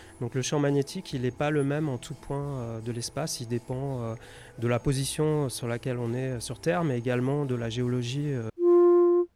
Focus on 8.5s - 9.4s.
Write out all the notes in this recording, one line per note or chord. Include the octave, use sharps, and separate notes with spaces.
F4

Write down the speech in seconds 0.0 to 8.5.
Donc le champ magnétique, il n'est pas le même en tout point euh, de l'espace, il dépend euh, de la position sur laquelle on est sur Terre, mais également de la géologie